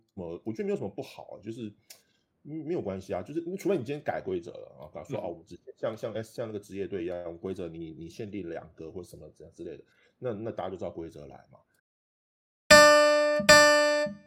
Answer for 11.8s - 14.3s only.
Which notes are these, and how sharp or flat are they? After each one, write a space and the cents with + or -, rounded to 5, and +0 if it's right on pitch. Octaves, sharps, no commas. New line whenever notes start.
D4 +20
D4 +15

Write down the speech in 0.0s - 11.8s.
么，我觉得没有什么不好啊，就是 没有关系啊，就是除非你今天改规则了啊，说啊，我之前像像 S 像那个职业队一样，规则你你限定两个或什么这样之类的，那那大家就照规则来嘛。